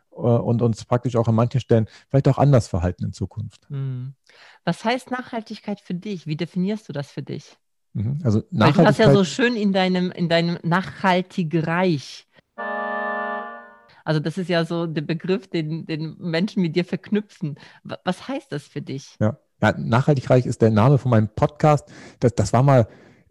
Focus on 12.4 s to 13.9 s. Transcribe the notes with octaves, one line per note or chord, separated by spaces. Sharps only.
G#3 A#3 D5